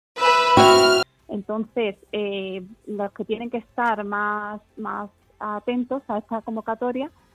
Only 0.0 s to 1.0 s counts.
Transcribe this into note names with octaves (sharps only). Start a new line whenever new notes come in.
B4 E5 B5
C4 E4 F#4 F6